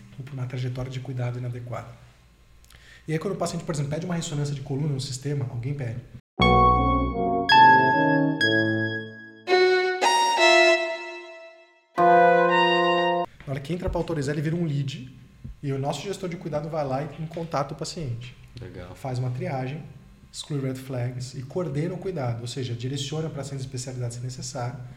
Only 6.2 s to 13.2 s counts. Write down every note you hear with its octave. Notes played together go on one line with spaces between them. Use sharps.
B1 A#3 B3 F#4 C#6
A3 C4 C#4
F#2 C3 A#3
D#2 A2 C3 A5 G#6
D#3 C#4
A2 G#6
F#4
A#5
F4 E5
F3 B4
A#5